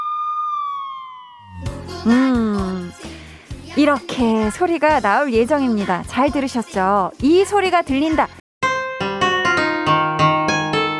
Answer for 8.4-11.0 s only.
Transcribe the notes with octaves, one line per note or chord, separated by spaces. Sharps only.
C5
G3
F#4
F4
D#4
D#3
D#3
G#5
A4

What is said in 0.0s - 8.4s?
음. 이렇게 소리가 나올 예정입니다. 잘 들으셨죠? 이 소리가 들린다.